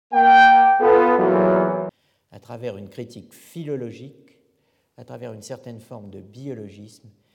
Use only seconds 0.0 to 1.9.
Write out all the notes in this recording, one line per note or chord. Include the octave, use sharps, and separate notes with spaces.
A#3 G5
B3 F4 A4
E2 A#2 E3 F#3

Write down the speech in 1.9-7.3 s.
à travers une critique philologique à travers une certaine forme de biologisme,